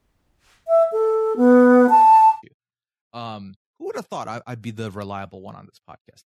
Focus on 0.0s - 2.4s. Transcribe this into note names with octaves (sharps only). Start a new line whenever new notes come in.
E5
A4
B3
A5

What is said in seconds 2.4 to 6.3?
you. Um, who would have thought I, I'd be the reliable one on this podcast?